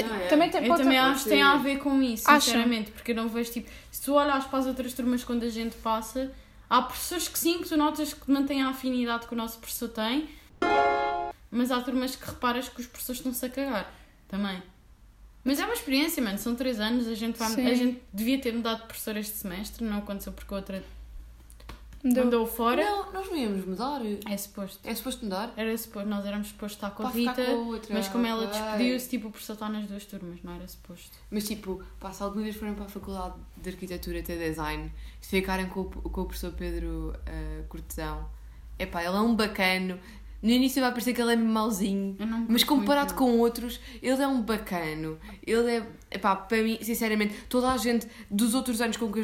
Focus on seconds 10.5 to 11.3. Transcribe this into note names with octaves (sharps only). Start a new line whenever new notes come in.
F4 G#4 C#5 F5 G#5